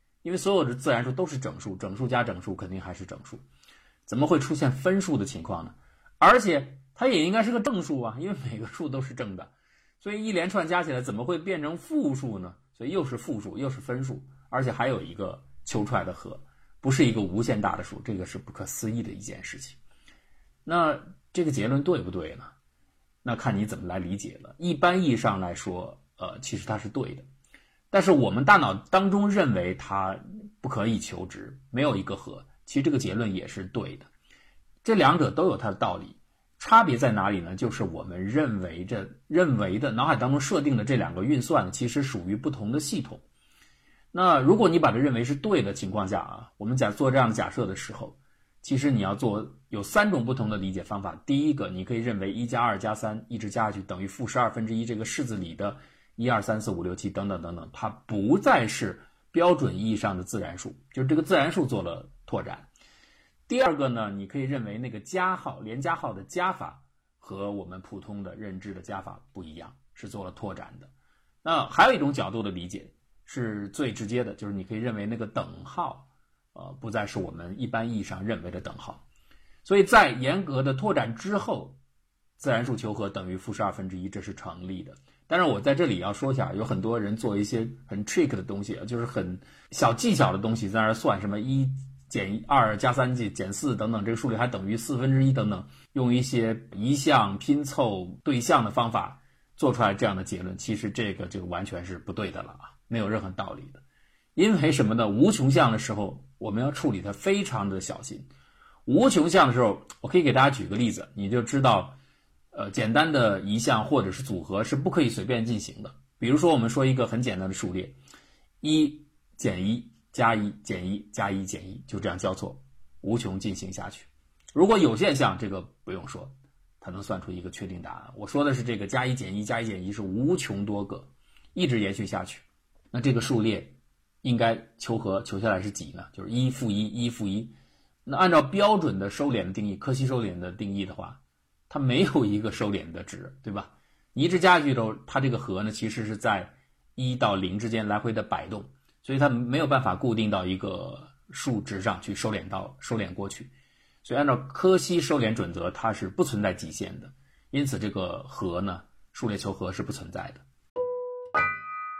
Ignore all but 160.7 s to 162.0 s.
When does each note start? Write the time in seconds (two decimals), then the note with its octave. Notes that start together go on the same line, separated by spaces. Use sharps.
160.76 B4
161.35 D#6 F#6 B6 D7